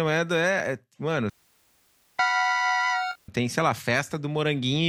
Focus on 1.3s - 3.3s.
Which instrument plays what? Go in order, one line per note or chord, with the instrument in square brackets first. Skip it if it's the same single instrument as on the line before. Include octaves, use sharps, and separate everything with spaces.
[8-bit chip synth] F#5 F6 [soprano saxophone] B5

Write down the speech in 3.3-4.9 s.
tem, sei lá, festa do moranguinho